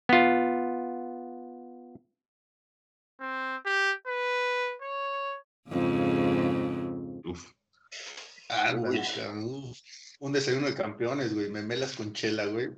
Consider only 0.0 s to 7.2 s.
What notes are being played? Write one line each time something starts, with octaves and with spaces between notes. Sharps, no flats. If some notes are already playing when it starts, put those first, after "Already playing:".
B3 F4
C4
G4
B4
C#5
F2 G#2 C#3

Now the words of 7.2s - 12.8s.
Uf. Uy. cabrón, uf. Un desayuno de campeones, güey. Memelas con chela, güey.